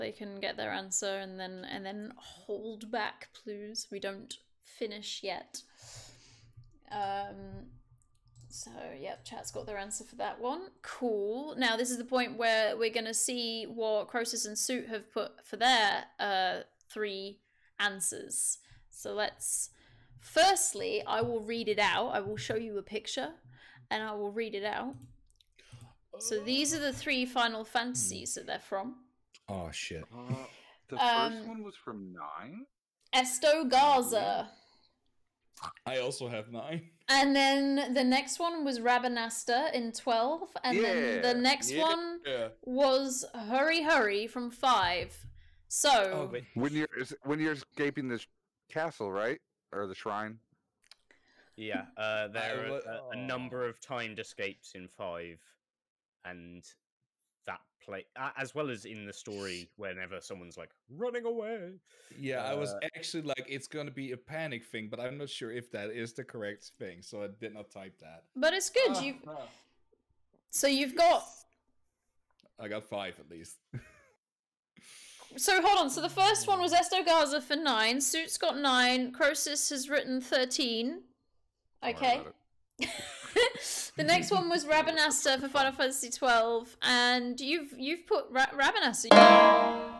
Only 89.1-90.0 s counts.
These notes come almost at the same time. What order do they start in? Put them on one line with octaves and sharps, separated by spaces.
G#3 A#3 E4